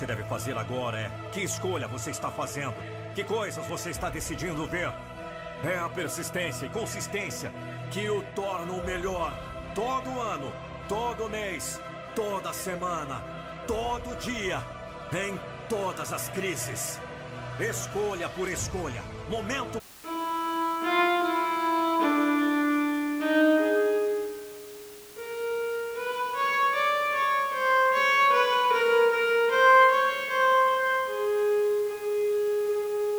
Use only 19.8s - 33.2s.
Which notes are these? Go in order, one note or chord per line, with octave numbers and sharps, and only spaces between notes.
E4
F4
E4
D4
D#4
G#4
A#4
B4
C#5
D5
C#5
C5
C#5
B4
A#4
A#4
C5
C#5
C5
C5
G#4
G#4
G#4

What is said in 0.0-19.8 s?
deve fazer agora é: que escolha você está fazendo? Que coisas você está decidindo ver? É a persistência e consistência que o tornam melhor. Todo ano, todo mês, toda semana, todo dia, em todas as crises. Escolha por escolha, momento